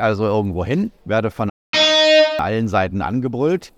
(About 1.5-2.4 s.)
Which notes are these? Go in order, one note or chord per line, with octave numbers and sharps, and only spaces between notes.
D#4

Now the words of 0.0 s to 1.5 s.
also irgendwo hin, werde von